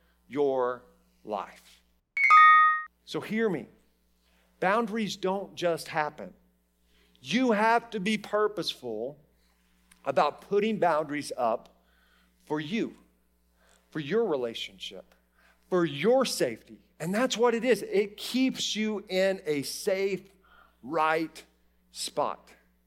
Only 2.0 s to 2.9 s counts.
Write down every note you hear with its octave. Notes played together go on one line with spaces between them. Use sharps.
C#7
C7
D#6
A#6